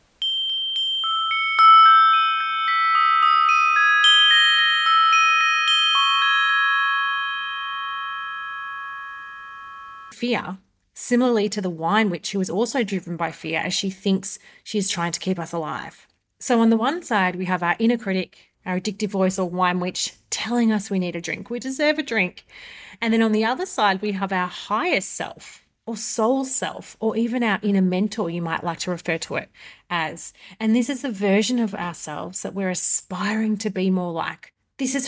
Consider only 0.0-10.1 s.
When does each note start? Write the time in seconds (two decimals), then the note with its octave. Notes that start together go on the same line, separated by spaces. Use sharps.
0.22 G7
0.50 G7
0.76 G7
1.04 E6
1.31 C#7
1.59 E6
1.86 G6
2.13 D#7
2.40 G6
2.68 B6
2.95 D#6
3.23 D#6
3.49 D#7
3.76 G#6
4.04 G7
4.31 A#6
4.59 A#6
4.86 E6
5.13 D#7
5.41 A#6
5.68 G7
5.95 C#6
6.22 G#6
6.50 G#6